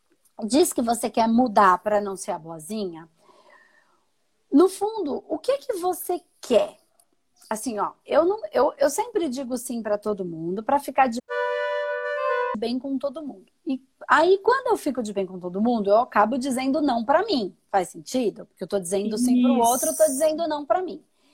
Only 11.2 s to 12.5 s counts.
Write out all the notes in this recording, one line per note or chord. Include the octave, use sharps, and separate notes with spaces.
B4 D5
D5
C5
B4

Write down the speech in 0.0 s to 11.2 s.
diz que você quer mudar para não ser a boazinha, no fundo, o que que você quer? Assim, ó, eu, não, eu, eu sempre digo sim para todo mundo, para ficar de